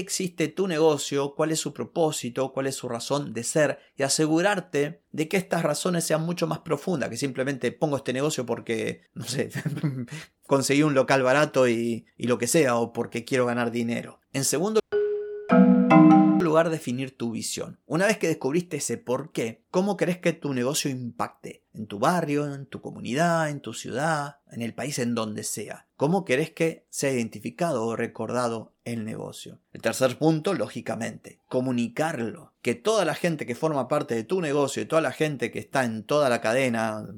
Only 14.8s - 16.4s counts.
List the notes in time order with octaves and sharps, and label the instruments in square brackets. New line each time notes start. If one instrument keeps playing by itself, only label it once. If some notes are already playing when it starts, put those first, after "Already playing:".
[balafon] G#4
F#3 G3 B3 B4 E5 F5
E3 F#3 D#4 E5 G5 B5
G3 G5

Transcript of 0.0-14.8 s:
existe tu negocio, cuál es su propósito, cuál es su razón de ser y asegurarte de que estas razones sean mucho más profundas, que simplemente pongo este negocio porque, no sé, conseguí un local barato y, y, lo que sea, o porque quiero ganar dinero. En segundo